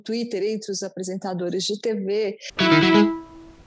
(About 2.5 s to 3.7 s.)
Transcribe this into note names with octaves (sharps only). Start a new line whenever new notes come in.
F#3 E4
D#3
F#3
G#3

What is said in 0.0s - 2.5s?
Twitter entre os apresentadores de TV,